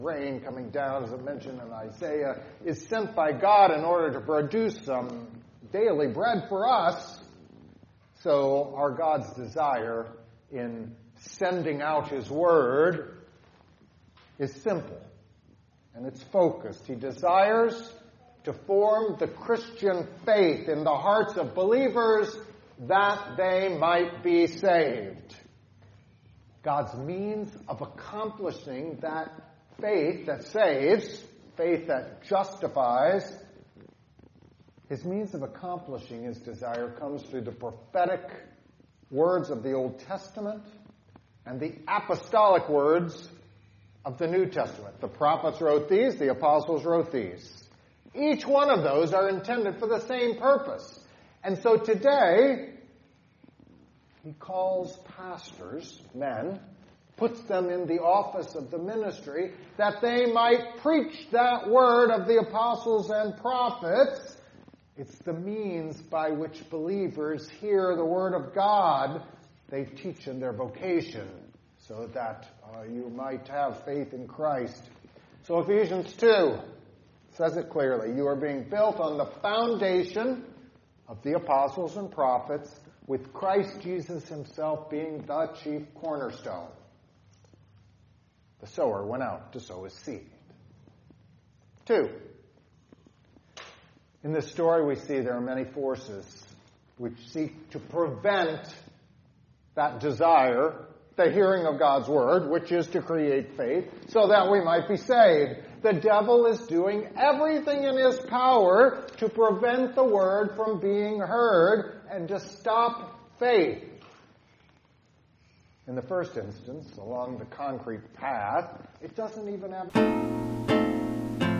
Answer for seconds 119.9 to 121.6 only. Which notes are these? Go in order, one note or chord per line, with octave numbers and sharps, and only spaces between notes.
A#2 A3 C4 D#4 A4
A#2 A3 C4 D#4 A4
A2 F3 C4